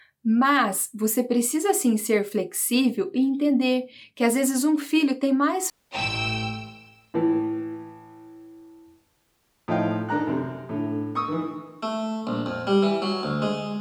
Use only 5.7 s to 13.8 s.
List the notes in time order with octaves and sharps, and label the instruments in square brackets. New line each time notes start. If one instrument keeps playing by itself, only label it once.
[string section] A1 G5 E6
[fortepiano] A2 E3
A2 F3 D#4 D#5 F5 G5
D#3 D4 A4 A#5 F#6
F#2 C3
A2 D3
C#6 D#6 E6
D#3 E3
[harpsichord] A3
A#1
F2
G3
E3
F#3
D2
G#3